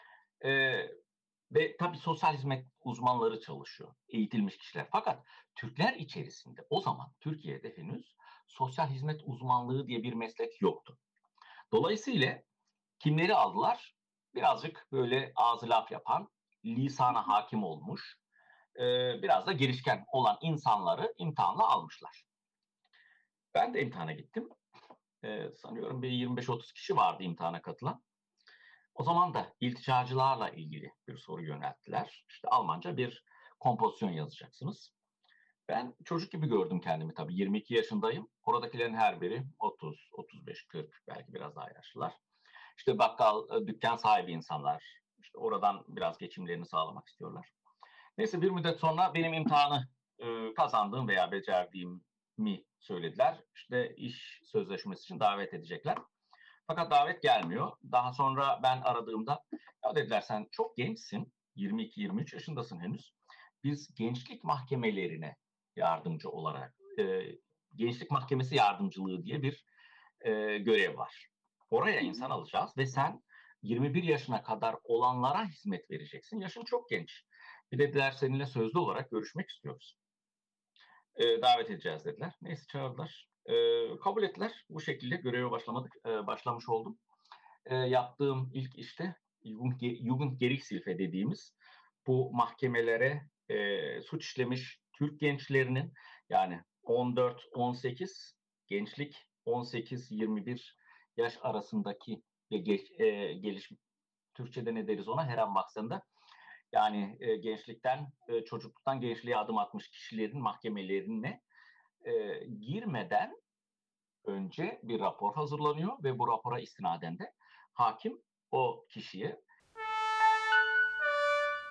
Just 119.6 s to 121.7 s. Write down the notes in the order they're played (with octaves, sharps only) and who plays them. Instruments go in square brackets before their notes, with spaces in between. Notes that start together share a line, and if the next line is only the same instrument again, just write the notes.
[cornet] A4
[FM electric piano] A5
F#6
[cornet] D5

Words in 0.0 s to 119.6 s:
E, ve tabii sosyal hizmet uzmanları çalışıyor, eğitilmiş kişiler. Fakat Türkler içerisinde o zaman Türkiye'de henüz sosyal hizmet uzmanlığı diye bir meslek yoktu. Dolayısıyla kimleri aldılar? Birazcık böyle ağzı laf yapan, lisana hakim olmuş, biraz da girişken olan insanları imtihanla almışlar. Ben de imtihana gittim. Sanıyorum bir 25-30 kişi vardı imtihana katılan. O zaman da ilticacılarla ilgili bir soru yönelttiler. İşte Almanca bir kompozisyon yazacaksınız. Ben çocuk gibi gördüm kendimi tabii. 22 yaşındayım. Oradakilerin her biri 30, 35, 40 belki biraz daha yaşlılar. İşte bakkal, e, dükkan sahibi insanlar. İşte oradan biraz geçimlerini sağlamak istiyorlar. Neyse bir müddet sonra benim imtihanı e, kazandığım veya becerdiğimi söylediler. İşte iş sözleşmesi için davet edecekler. Fakat davet gelmiyor. Daha sonra ben aradığımda ya dediler sen çok gençsin. 22-23 yaşındasın henüz. Biz gençlik mahkemelerine yardımcı olarak e, gençlik mahkemesi yardımcılığı diye bir e, görev var. Oraya insan alacağız ve sen 21 yaşına kadar olanlara hizmet vereceksin. Yaşın çok genç. Bir dediler seninle sözlü olarak görüşmek istiyoruz. E, davet edeceğiz dediler. Neyse çağırdılar. E, kabul ettiler. Bu şekilde göreve başlamadık. E, başlamış oldum. E, yaptığım ilk işte Jugendgerichtshilfe dediğimiz bu mahkemelere e, suç işlemiş Türk gençlerinin yani 14-18 gençlik 18-21 yaş arasındaki ve geç, e, geliş Türkçe'de ne deriz ona herem maksında yani e, gençlikten e, çocukluktan gençliğe adım atmış kişilerin mahkemelerine e, girmeden önce bir rapor hazırlanıyor ve bu rapora istinaden de hakim o kişiye